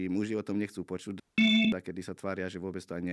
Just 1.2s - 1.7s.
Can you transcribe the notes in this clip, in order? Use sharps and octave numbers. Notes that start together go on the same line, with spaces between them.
A3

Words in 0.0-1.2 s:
Muži o tom nechcú počuť,